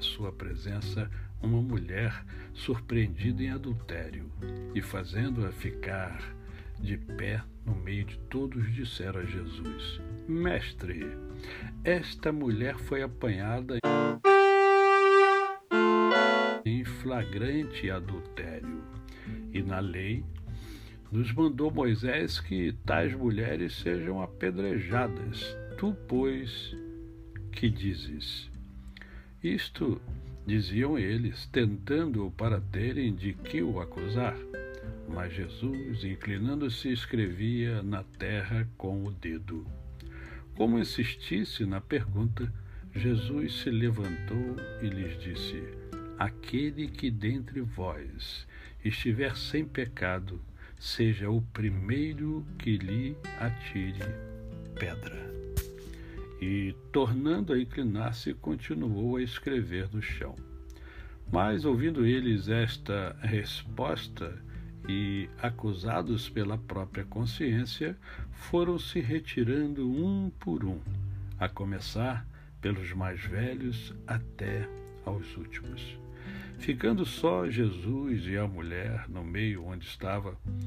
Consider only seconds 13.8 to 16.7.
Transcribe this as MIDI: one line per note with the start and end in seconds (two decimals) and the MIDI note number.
13.83 14.10 46
13.83 14.10 50
13.83 14.10 65
14.25 15.59 67
15.71 16.08 57
15.71 16.08 65
16.11 16.55 57
16.11 16.55 59
16.11 16.55 66
16.11 16.55 71
16.11 16.55 73
16.11 16.55 77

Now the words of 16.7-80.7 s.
em flagrante adultério. E na lei nos mandou Moisés que tais mulheres sejam apedrejadas. Tu, pois, que dizes? Isto diziam eles, tentando-o para terem de que o acusar. Mas Jesus, inclinando-se, escrevia na terra com o dedo. Como insistisse na pergunta, Jesus se levantou e lhes disse: Aquele que dentre vós estiver sem pecado, seja o primeiro que lhe atire pedra. E, tornando a inclinar-se, continuou a escrever no chão. Mas, ouvindo eles esta resposta, e, acusados pela própria consciência, foram se retirando um por um, a começar pelos mais velhos até aos últimos. Ficando só Jesus e a mulher no meio onde estava,